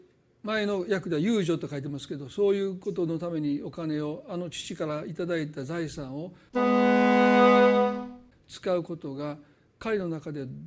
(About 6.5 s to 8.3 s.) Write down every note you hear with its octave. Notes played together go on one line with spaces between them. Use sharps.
G#3 B3